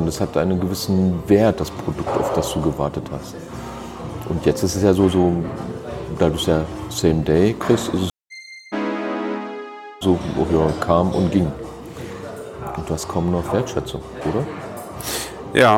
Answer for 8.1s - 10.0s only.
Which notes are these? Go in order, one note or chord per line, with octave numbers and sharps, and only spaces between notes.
C7
G#3 B3 C#4 D#4 E4 G#4
G#4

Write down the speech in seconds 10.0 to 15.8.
so, oh ja, kam und ging. Und hast kaum noch Wertschätzung, oder? Ja,